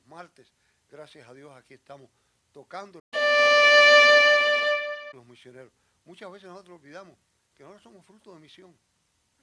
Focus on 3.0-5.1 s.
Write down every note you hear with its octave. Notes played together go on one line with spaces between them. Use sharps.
D5